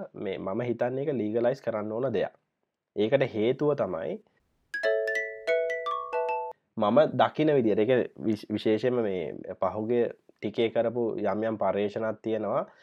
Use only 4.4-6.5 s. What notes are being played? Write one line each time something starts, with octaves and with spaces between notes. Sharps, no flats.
G#6
A4 C#5 E5 A6
A6
B6
B4 E5 C#7
B6
D6
C#6
B4 E5 A5
A5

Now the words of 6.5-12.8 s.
මම දකින විදිර එක විශේෂම මේ පහුගේ ටිකේ කරපු යම් යම් පර්යේෂණත් තියෙනවා